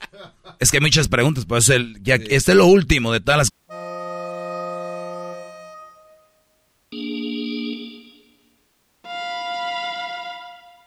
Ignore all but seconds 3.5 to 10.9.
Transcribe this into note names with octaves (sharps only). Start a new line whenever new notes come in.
F3 D#5
A#3 D4 G#4
F5 B5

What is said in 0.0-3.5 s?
es que hay muchas preguntas, pues el, ya, este es lo último de todas las